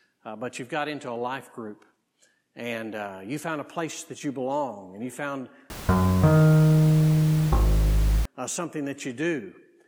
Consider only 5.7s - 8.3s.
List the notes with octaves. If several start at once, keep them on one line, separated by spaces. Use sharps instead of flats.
F#2
D#3
G#1